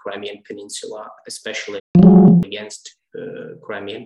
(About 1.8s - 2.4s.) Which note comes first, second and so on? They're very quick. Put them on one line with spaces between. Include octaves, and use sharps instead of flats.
F3 F#3 G#3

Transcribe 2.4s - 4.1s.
against uh, Crimean